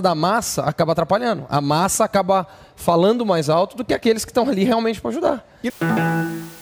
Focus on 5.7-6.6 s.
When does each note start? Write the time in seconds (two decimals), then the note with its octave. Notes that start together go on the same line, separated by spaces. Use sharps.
5.81 E3
5.89 A2
5.97 E3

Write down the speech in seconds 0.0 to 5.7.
da massa, acaba atrapalhando. A massa acaba falando mais alto do que aqueles que estão ali realmente para ajudar. E